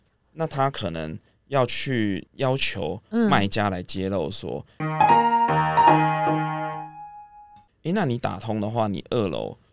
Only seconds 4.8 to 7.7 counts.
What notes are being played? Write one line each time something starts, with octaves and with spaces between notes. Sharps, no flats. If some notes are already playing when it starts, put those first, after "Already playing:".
Already playing: D#3
G#5
A#3 A#5
D#2
A#5
D#3 G#5
D#3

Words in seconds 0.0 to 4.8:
那他可能要去要求卖家来揭露说，